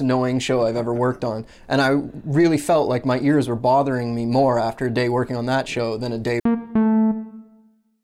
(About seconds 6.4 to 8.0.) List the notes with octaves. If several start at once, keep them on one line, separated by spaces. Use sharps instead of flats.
A#3
A3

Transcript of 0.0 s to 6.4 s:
annoying show I've ever worked on. And I really felt like my ears were bothering me more after a day working on that show than a day